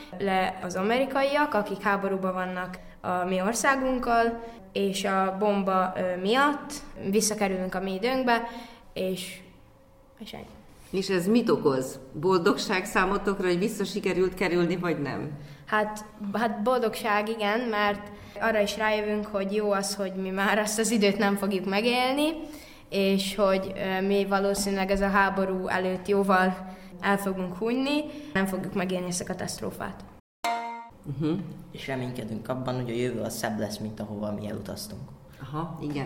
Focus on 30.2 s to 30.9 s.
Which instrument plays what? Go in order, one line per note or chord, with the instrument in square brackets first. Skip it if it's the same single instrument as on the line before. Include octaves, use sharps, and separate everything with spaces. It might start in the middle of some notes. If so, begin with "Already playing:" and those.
[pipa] A#3